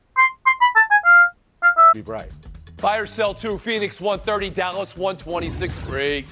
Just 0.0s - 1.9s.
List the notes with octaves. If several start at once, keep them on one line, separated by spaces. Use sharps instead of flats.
C6
C6
B5
A5
G#5
F5
F5
E5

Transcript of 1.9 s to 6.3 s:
be bright. Buy or sell two. Phoenix 130, Dallas 126. Great